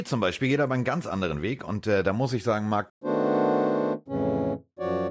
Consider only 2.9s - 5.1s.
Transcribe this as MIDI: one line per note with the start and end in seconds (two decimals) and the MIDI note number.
3.04 3.93 51
3.04 3.93 57
3.04 3.93 59
3.04 3.93 62
3.04 3.93 66
3.04 3.93 72
4.08 4.53 41
4.08 4.53 45
4.08 4.53 49
4.08 4.53 52
4.08 4.53 61
4.79 5.07 42
4.79 5.07 53
4.79 5.07 66
4.79 5.07 73
4.79 5.07 74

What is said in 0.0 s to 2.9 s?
zum Beispiel geht aber einen ganz anderen Weg und äh, da muss ich sagen, Mark,